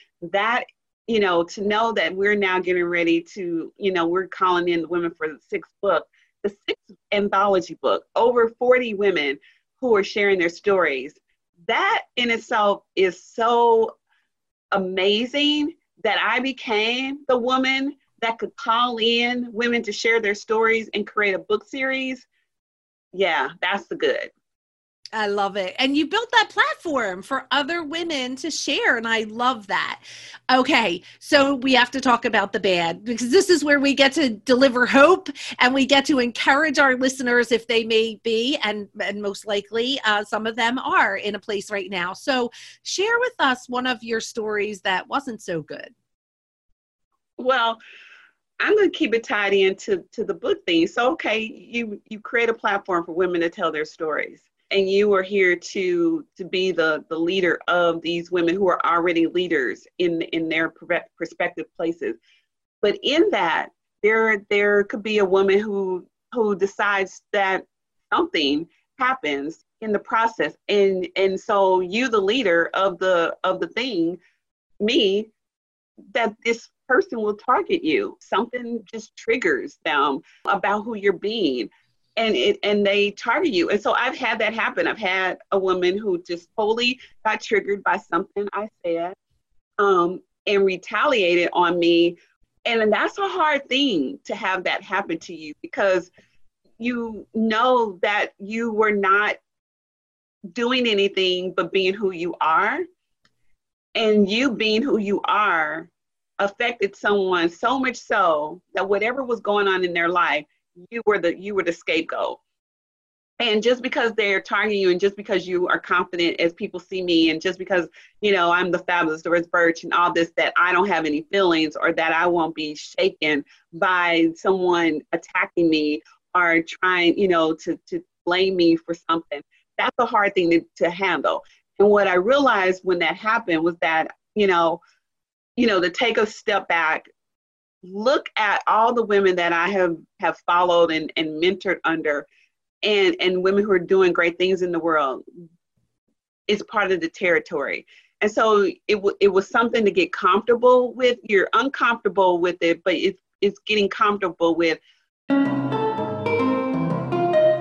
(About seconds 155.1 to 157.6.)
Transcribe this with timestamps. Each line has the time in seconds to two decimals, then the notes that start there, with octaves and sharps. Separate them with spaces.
155.30 C#4
155.45 C2
155.72 A4
155.98 G#2
156.26 A#4
156.39 C4
156.73 E2
156.90 C2
157.12 F4
157.33 D#5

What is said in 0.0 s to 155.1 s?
That you know, to know that we're now getting ready to, you know, we're calling in the women for the sixth book, the sixth anthology book, over 40 women who are sharing their stories. That in itself is so amazing that I became the woman that could call in women to share their stories and create a book series. Yeah, that's the good. I love it. And you built that platform for other women to share. And I love that. Okay. So we have to talk about the bad because this is where we get to deliver hope and we get to encourage our listeners if they may be, and, and most likely uh, some of them are in a place right now. So share with us one of your stories that wasn't so good. Well, I'm going to keep it tied into to the book thing. So, okay, you you create a platform for women to tell their stories and you are here to to be the the leader of these women who are already leaders in in their prospective places. But in that there there could be a woman who who decides that something happens in the process. And and so you the leader of the of the thing me that this person will target you. Something just triggers them about who you're being and it and they target you. And so I've had that happen. I've had a woman who just totally got triggered by something I said um, and retaliated on me. And that's a hard thing to have that happen to you because you know that you were not doing anything but being who you are. And you being who you are affected someone so much so that whatever was going on in their life, you were the you were the scapegoat. And just because they're targeting you and just because you are confident as people see me and just because you know i'm the fabulous doris birch and all this that i don't have any feelings or that i won't be shaken by someone attacking me or trying you know to to blame me for something. That's a hard thing to, to handle. And what i realized when that happened was that you know you know to take a step back look at all the women that i have have followed and, and mentored under and and women who are doing great things in the world is part of the territory. And so it, w- it was something to get comfortable with. You're uncomfortable with it but it's it's getting comfortable with